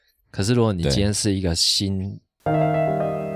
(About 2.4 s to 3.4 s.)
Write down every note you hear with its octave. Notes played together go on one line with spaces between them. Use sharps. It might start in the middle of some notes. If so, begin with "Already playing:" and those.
D#3 F5
E5
F5
E5
G3
D#5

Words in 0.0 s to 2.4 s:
可是，如果你今天是一个新